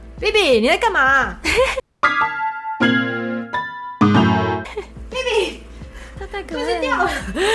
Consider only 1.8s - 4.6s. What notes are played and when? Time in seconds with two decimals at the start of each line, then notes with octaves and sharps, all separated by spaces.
2.03 D6 D#6 F6 G#6 B6 C7
2.21 A5
2.80 A#2 C4 F6 G#6 C7 F#7
3.53 B5 A6
4.01 G#2 D6 D#6
4.15 F#2 A2 G6 F7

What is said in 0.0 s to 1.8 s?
，，BB 你在干嘛？